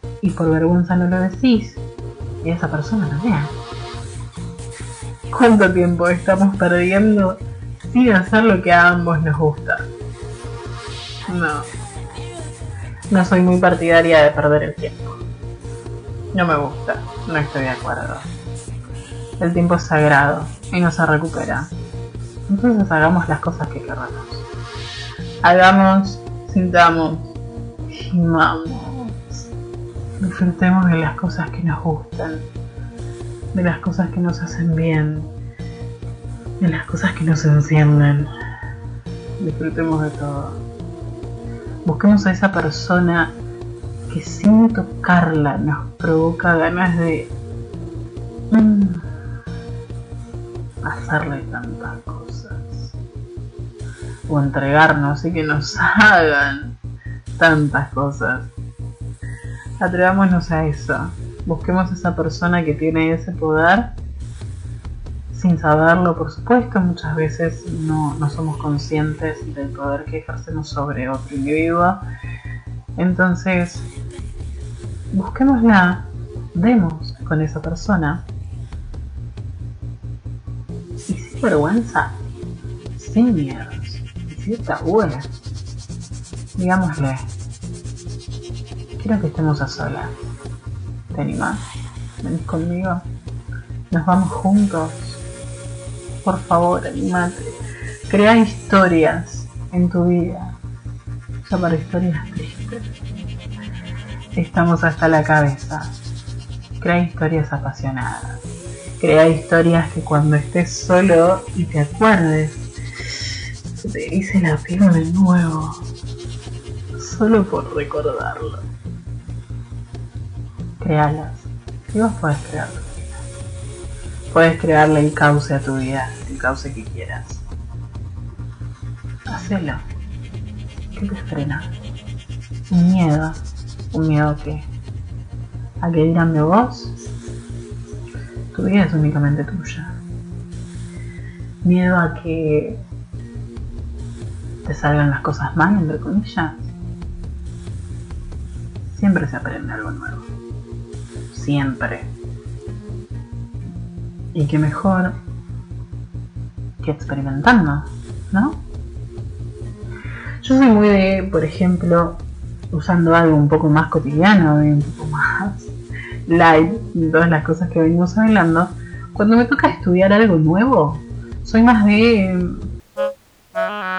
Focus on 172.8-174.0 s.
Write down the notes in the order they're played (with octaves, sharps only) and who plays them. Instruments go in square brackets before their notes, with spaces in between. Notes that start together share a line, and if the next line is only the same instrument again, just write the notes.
[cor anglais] G#3 [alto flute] C#5
[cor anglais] F#3 [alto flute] E5
[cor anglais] G#3
F#3